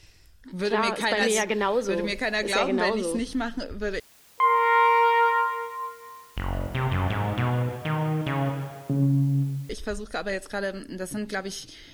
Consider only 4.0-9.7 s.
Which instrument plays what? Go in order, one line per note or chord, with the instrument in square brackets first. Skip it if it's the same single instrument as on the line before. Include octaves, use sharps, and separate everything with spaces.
[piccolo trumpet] A#4 [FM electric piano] C6
[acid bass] F#1
C3
F#2
G#2
B2
D#3
C#3
[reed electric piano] C#3